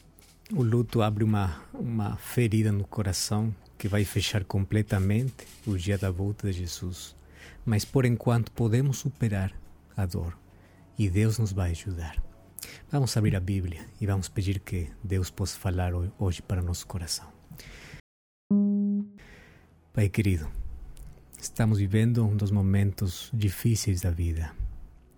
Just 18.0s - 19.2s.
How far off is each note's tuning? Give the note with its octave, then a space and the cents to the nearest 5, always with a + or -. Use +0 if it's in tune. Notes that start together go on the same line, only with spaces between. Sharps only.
G#3 -40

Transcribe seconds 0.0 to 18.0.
o luto abre uma, uma ferida no coração que vai fechar completamente o dia da volta de Jesus. Mas por enquanto podemos superar a dor e Deus nos vai ajudar. Vamos abrir a Bíblia e vamos pedir que Deus possa falar hoje para nosso coração.